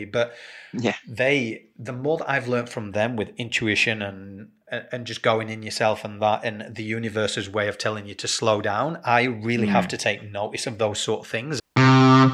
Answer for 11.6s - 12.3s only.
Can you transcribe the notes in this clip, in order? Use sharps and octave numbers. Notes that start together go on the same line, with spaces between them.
C3